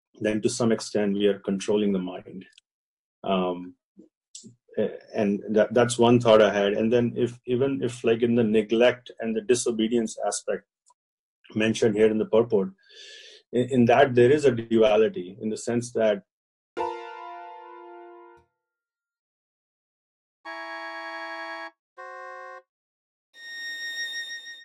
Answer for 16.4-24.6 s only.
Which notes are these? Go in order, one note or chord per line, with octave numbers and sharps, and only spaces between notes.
F4 A#4 B4 F5 A5 A#5
E4 G#5 A#5 C#6
F#4 C5
A#6